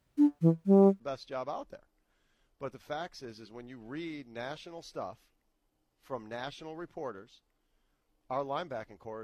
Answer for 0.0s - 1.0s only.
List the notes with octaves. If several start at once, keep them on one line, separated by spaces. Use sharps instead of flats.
D4
E3
G3